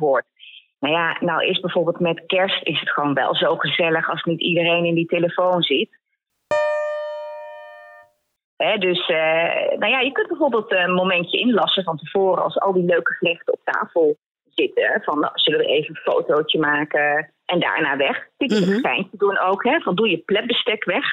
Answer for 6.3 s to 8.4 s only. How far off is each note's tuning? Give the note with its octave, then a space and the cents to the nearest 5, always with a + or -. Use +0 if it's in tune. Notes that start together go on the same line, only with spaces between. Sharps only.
D5 +35 F5 +0 A#5 +0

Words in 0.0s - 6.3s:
hoort. Nou ja, nou is bijvoorbeeld met kerst is het gewoon wel zo gezellig als niet iedereen in die telefoon zit.